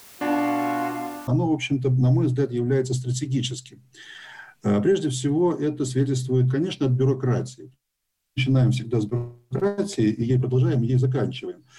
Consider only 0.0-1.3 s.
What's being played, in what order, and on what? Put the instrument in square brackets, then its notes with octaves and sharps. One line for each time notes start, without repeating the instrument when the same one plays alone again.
[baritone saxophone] B2 [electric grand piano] D4 [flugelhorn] F4